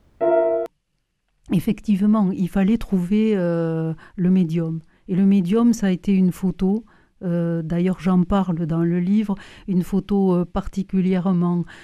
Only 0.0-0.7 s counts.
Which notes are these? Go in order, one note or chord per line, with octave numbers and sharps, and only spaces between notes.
F4 A#4 E5